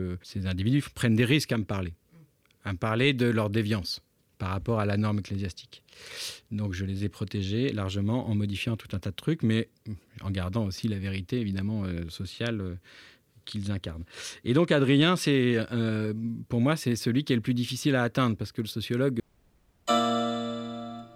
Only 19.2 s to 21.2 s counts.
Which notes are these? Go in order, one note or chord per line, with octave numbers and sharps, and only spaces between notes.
A#2 A#3 E4 D5 B5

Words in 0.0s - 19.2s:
ces individus prennent des risques à me parler, à me parler de leur déviance par rapport à la norme ecclésiastique. Donc je les ai protégés largement en modifiant tout un tas de trucs, mais en gardant aussi la vérité évidemment euh, sociale euh, qu'ils incarnent. Et donc Adrien, c'est euh, pour moi c'est celui qui est le plus difficile à atteindre parce que le sociologue